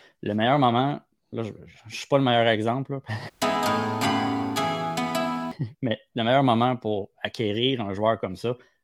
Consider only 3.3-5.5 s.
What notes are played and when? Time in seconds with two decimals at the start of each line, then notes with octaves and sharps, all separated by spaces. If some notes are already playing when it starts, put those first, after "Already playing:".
3.42 E3 G#3 B3 D#4 E4
3.63 A2 D#4
4.01 F#2 A2 G4 F5 F#5 B5
4.56 E3 G#4
4.97 B3
5.15 E4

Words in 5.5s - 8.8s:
mais le meilleur moment pour acquérir un joueur comme ça,